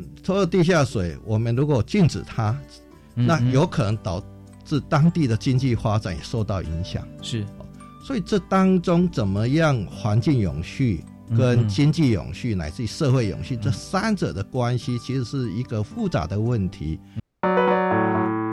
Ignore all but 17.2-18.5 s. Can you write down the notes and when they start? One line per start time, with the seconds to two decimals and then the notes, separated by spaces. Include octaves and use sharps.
17.43 F#3 D5
17.57 B4
17.67 F#3 D5
17.91 A2
18.15 A2